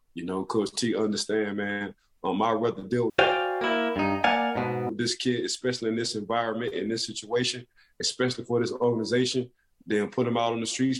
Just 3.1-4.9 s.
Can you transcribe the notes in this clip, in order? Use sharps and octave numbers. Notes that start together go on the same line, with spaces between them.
F#4 C5 D5 F5 G5 G#5
A#3 E4
G2 D#4
A#3 D5 F5 F#5 G#5
G#2 B2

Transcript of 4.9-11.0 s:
with this kid, especially in this environment, in this situation, especially for this organization, than put him out on the streets